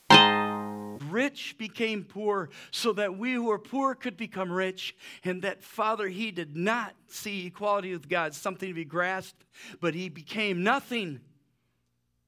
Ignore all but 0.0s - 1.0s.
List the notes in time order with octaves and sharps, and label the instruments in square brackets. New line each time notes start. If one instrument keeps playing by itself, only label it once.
[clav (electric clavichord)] G#2 G5 A#5 [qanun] D#5 A5 C6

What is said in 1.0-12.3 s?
rich became poor so that we who are poor could become rich. And that, Father, he did not see equality with God something to be grasped, but he became nothing